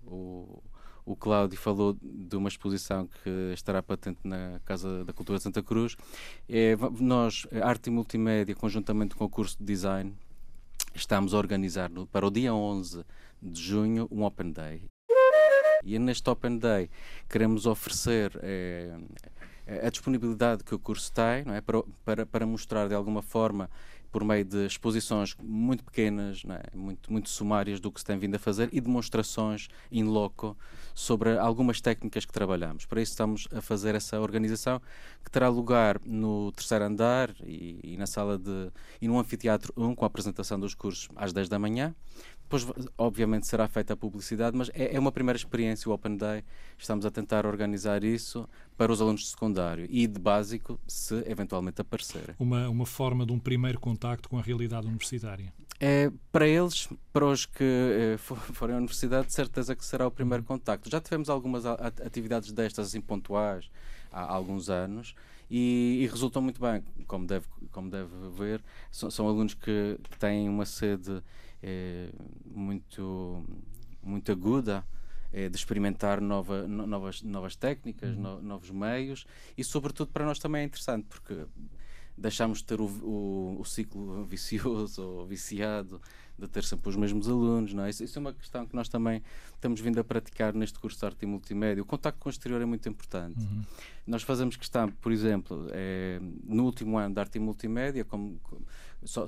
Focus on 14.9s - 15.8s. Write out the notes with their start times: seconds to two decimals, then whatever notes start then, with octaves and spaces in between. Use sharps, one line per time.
15.09 A#4
15.14 C5
15.31 D#5
15.49 C#5
15.62 D#5